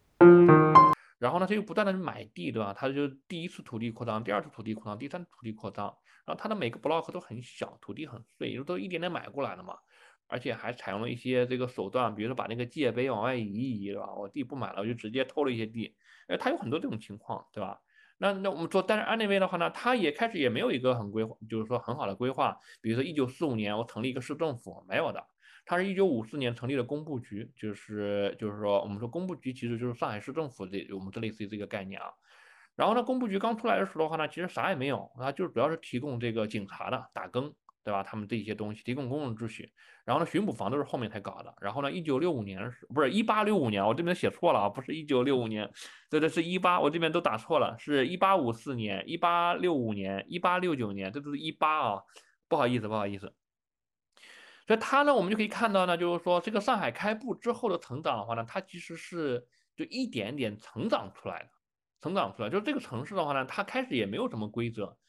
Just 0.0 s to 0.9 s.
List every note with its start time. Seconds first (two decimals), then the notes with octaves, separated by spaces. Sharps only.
0.21 F3
0.48 D#3
0.75 C6